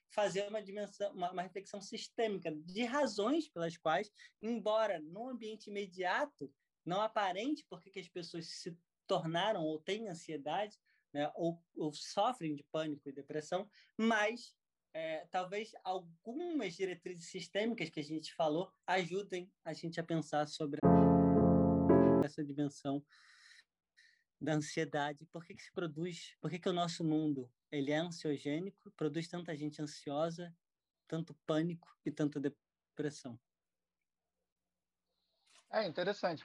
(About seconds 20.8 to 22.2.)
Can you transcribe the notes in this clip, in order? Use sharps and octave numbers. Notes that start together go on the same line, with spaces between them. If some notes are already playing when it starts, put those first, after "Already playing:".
F2 C#3 F3 A3
F2 C#3 F3 A3
C3 F3 A3 C#4 E4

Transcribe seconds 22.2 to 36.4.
essa dimensão da ansiedade. Por que, que se produz? Por que, que o nosso mundo ele é ansiogênico, produz tanta gente ansiosa, tanto pânico e tanta depressão? É interessante.